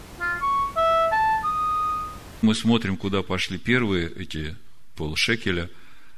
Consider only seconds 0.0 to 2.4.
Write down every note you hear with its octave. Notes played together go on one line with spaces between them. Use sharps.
F4
C#6
E5
A5
D#6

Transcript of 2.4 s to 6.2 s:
мы смотрим, куда пошли первые эти полшекеля,